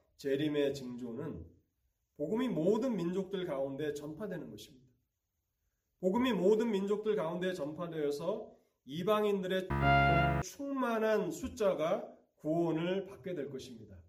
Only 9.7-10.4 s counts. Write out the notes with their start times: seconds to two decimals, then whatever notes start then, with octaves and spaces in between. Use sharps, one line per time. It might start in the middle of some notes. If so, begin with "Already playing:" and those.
Already playing: C#2
9.82 C#3 F5
10.09 E3